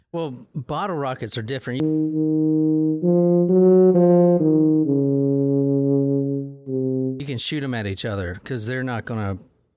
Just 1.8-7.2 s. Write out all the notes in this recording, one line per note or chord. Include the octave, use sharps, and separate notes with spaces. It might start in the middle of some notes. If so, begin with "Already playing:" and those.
Already playing: D#3
D#3
F3
F#3
F3
D#3
C#3
C3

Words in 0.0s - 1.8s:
well, bottle rockets are different.